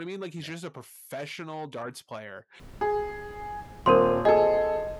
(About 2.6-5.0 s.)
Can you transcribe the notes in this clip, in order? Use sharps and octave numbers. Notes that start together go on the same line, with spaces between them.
G#4
D#1 C4 A#4 C5 C6
G#4 A4 D#5